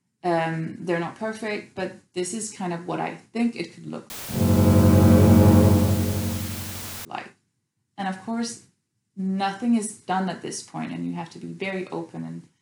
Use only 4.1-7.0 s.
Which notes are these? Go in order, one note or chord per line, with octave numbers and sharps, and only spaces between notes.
F#1 G#2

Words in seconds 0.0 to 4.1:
um, they're not perfect but this is kind of what i think it could look